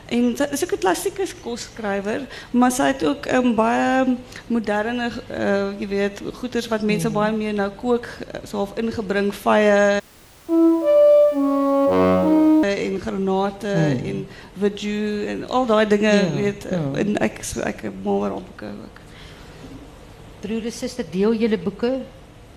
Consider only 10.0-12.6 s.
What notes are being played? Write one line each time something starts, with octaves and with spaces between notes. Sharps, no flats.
E4
D5
C#4
F#2
D#4